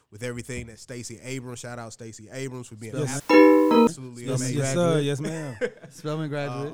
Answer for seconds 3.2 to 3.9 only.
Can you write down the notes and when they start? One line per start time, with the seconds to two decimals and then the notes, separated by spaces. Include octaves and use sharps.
3.29 D#4 G4 B4 B5
3.71 A#3 A#4 A#5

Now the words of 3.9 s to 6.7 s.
absolutely Yes, amazing. yes, sir. Yes, ma'am. Spelman graduate.